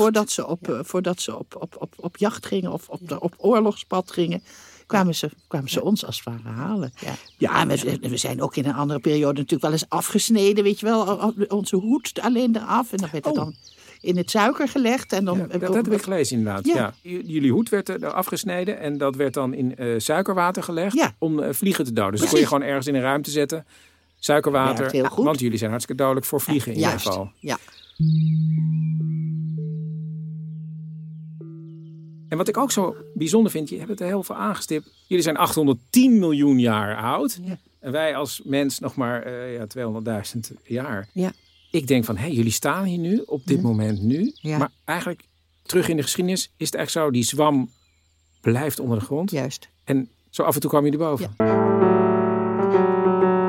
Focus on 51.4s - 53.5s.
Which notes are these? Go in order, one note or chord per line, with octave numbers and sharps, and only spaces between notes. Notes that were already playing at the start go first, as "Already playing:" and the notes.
Already playing: A2 A3
G3
G3
F#3
G3
F#3
F#3
F#3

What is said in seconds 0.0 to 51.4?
voordat ze, op, eh, voordat ze op, op, op, op jacht gingen of op, de, op oorlogspad gingen, kwamen ze, kwamen ze ons als het ware halen. Ja. Ja, we, we zijn ook in een andere periode natuurlijk wel eens afgesneden, weet je wel. Onze hoed alleen eraf en dan werd het Oh. dan in het suiker gelegd. En dan, Ja, dat, dat heb ik gelezen inderdaad. Ja. Jullie hoed werd er afgesneden en dat werd dan in eh, suikerwater gelegd Ja. om eh, vliegen te doden. Dus dat kon je gewoon ergens in een ruimte zetten. Suikerwater, Werkt heel goed. want jullie zijn hartstikke dodelijk voor vliegen in ieder geval. Ja. En wat ik ook zo bijzonder vind, je hebt het er heel veel aangestipt. Jullie zijn 810 miljoen jaar oud. En wij als mens nog maar eh, ja, 200.000 jaar. Ja. Ik denk van, hé, jullie staan hier nu, op dit moment nu. Ja. Maar eigenlijk, terug in de geschiedenis, is het echt zo, die zwam blijft onder de grond. Juist. En zo af en toe kwamen jullie boven.